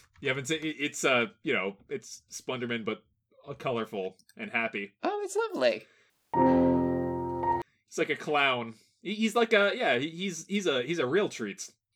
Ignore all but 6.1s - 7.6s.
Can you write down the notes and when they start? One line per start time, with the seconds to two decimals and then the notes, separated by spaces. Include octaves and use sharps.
6.34 F2 C3 F3 C4 A#5
7.43 A#5